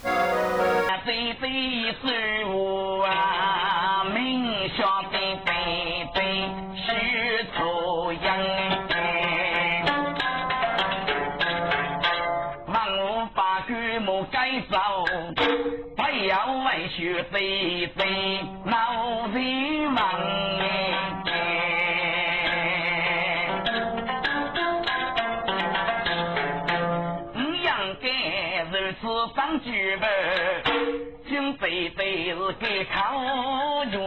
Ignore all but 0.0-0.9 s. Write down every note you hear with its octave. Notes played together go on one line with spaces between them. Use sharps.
G#2 F#3 B3 C#5 F5
B4 D#5
A#4 C#5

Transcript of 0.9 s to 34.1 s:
飞飞水舞啊，明晓得飞飞为学飞飞闹人忙。是张举辈，今辈辈是给考学